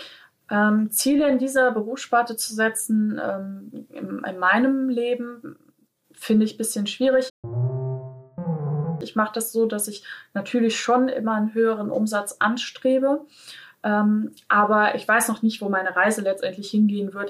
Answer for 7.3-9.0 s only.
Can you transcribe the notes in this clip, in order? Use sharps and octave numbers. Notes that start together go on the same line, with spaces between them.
A#2
B2
C3
F3
E3
D#3
D3
C#3
D#3
D3
E3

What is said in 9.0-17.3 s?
Ich mache das so, dass ich natürlich schon immer einen höheren Umsatz anstrebe. Ähm, aber ich weiß noch nicht, wo meine Reise letztendlich hingehen wird.